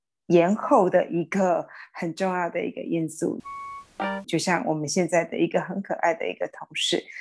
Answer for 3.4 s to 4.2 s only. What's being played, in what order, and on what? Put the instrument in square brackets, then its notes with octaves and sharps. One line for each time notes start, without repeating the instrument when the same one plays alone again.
[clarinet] C#6
[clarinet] G3 [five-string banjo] G4 A#4 D5